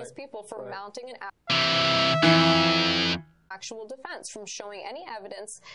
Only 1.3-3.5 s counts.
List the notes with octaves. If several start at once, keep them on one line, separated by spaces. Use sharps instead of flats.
C3 E3 E5
F2 E3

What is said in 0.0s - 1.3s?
these people from Right. mounting an